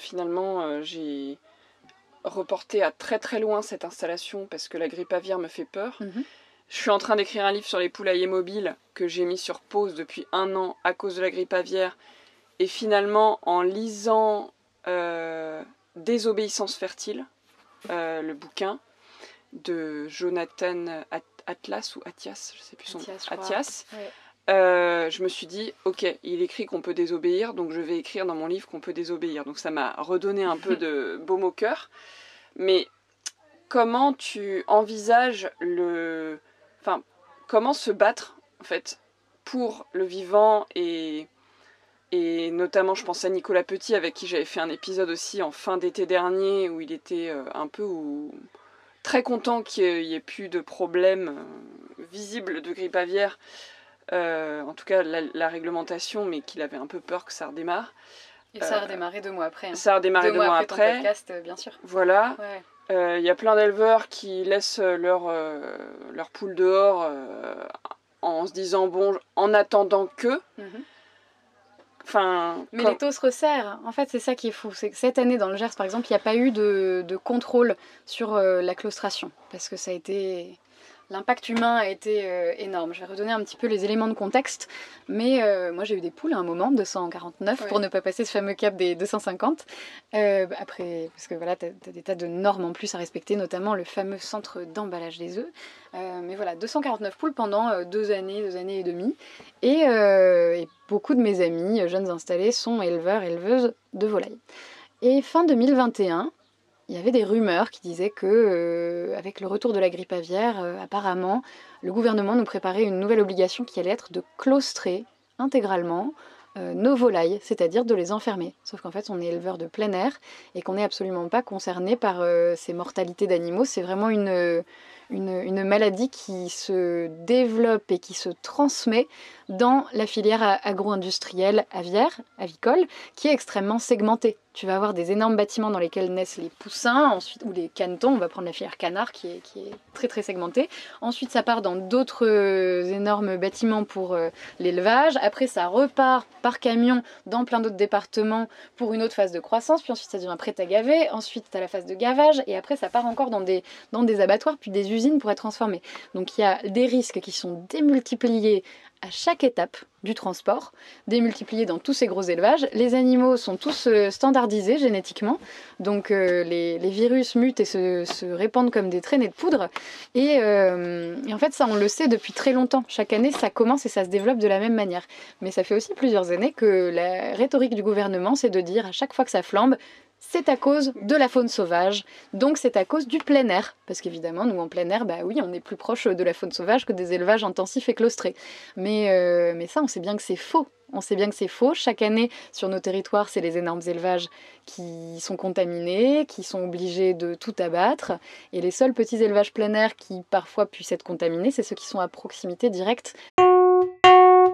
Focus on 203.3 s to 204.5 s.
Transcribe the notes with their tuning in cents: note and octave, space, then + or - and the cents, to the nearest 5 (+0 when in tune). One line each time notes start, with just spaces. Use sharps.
F#4 -25
F#4 -15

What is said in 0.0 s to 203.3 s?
Finalement, j'ai reporté à très très loin cette installation parce que la grippe aviaire me fait peur. Mhm. Je suis en train d'écrire un livre sur les poulaillers mobiles que j'ai mis sur pause depuis un an à cause de la grippe aviaire. Et finalement, en lisant euh, Désobéissance fertile, euh, le bouquin de Jonathan At- Atlas ou Athias, je sais plus son nom. Athias, Euh, je me suis dit, ok, il écrit qu'on peut désobéir, donc je vais écrire dans mon livre qu'on peut désobéir. Donc ça m'a redonné un peu de baume au cœur. Mais comment tu envisages le. Enfin, comment se battre, en fait, pour le vivant et. Et notamment, je pense à Nicolas Petit, avec qui j'avais fait un épisode aussi en fin d'été dernier, où il était euh, un peu ou- très content qu'il n'y ait plus de problème euh, visible de grippe aviaire euh, en tout cas la, la réglementation, mais qu'il avait un peu peur que ça redémarre. Et ça a Euh, redémarré deux mois après. hein. Ça a redémarré deux, mois ton après. podcast, euh, bien sûr. Voilà. Ouais. Euh, Il y a plein d'éleveurs qui laissent leur, euh, leur poule dehors en se disant, bon, en attendant que. Mhm. Enfin, Mais les taux se resserrent. En fait, c'est ça qui est fou. C'est que cette année, dans le Gers, par exemple, il n'y a pas eu de, de contrôle sur euh, la claustration. Parce que ça a été. L'impact humain a été euh, énorme. Je vais redonner un petit peu les éléments de contexte. Mais euh, moi, j'ai eu des poules à un moment, 249, Ouais. pour ne pas passer ce fameux cap des 250. Euh, après, parce que voilà, tu as, des tas de normes en plus à respecter, notamment le fameux centre d'emballage des œufs. Mais voilà, 249 poules pendant deux années, deux années et demie. Et, et beaucoup de mes amis, jeunes installés, sont éleveurs, éleveuses de volailles. Et fin 2021, il y avait des rumeurs qui disaient que, euh, avec le retour de la grippe aviaire, euh, apparemment, le gouvernement nous préparait une nouvelle obligation qui allait être de claustrer intégralement euh, nos volailles, c'est-à-dire de les enfermer. Sauf qu'en fait, on est éleveur de plein air et qu'on n'est absolument pas concerné par ces mortalités d'animaux. C'est vraiment une maladie qui se développe et qui se transmet dans la filière agro-industrielle aviaire, avicole, qui est extrêmement segmentée. Tu vas avoir des énormes bâtiments dans lesquels naissent les poussins, ensuite, ou les canetons, on va prendre la filière canard qui est, très très segmentée. Ensuite, ça part dans d'autres euh, énormes bâtiments pour euh, l'élevage. Après, ça repart par camion dans plein d'autres départements pour une autre phase de croissance. Puis ensuite, ça devient prêt à gaver. Ensuite, tu as la phase de gavage. Et après, ça part encore dans des, dans des abattoirs, puis des usines pour être transformé. Donc, il y a des risques qui sont démultipliés à chaque étape du transport, démultipliés dans tous ces gros élevages. Les animaux sont tous euh, standardisés génétiquement, donc euh, les, virus mutent et se, se, répandent comme des traînées de poudre. Et, euh, et, en fait, ça, on le sait depuis très longtemps. Chaque année, ça commence et ça se développe de la même manière. Mais ça fait aussi plusieurs années que la rhétorique du gouvernement, c'est de dire à chaque fois que ça flambe, c'est à cause de la faune sauvage, donc c'est à cause du plein air. Parce qu'évidemment, nous en plein air, bah oui, on est plus proche de la faune sauvage que des élevages intensifs et claustrés. Mais, euh, mais ça, on sait bien que c'est faux. On sait bien que c'est faux. Chaque année, sur nos territoires, c'est les énormes élevages qui sont contaminés, qui sont obligés de tout abattre. Et les seuls petits élevages plein air qui parfois puissent être contaminés, c'est ceux qui sont à proximité directe